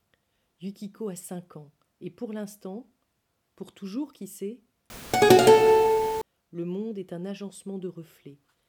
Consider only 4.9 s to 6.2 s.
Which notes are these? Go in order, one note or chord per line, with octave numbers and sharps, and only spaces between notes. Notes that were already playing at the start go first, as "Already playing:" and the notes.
F#5
G#4
F#4
F5
A4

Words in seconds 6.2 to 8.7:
le monde est un agencement de reflets.